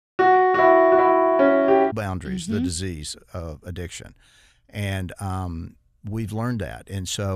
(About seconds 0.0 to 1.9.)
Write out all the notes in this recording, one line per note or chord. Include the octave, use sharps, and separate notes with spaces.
F#4
F#4
E4
F#4
E4
C#4
G4